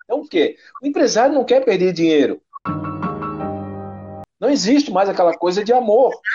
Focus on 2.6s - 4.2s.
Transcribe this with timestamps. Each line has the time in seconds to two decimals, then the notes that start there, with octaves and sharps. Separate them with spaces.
2.65 G1 G2 D#3 C#6 E6
2.84 C#6 E6
3.02 D#2 D#3 G#3 C#6 E6
3.22 C#6 E6
3.40 G1 G2 G3 D#5 G5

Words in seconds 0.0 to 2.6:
Então o quê? O empresário não quer perder dinheiro.